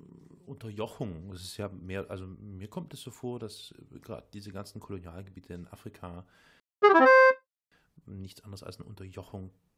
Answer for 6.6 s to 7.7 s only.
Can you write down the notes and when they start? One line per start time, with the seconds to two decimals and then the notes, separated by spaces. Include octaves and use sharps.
6.83 G#4
6.89 G4
6.94 E4
6.99 C4
7.05 C5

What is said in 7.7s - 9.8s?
nichts anderes als eine Unterjochung